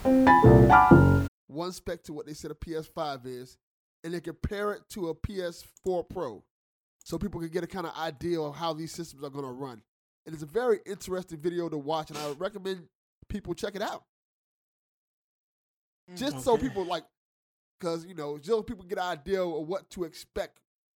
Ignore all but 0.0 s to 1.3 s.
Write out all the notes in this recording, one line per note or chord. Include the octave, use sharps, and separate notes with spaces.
C4
G#5 B5 A6
C2 A#2 A4
F#5 G#5 A5 B5 D6 F6
F#1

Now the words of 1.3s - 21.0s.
one spec to what they said a PS5 is, and they compare it to a PS4 Pro, so people can get a kind of idea of how these systems are going to run. And it's a very interesting video to watch, and I would recommend people check it out just so people like because you know just people get an idea of what to expect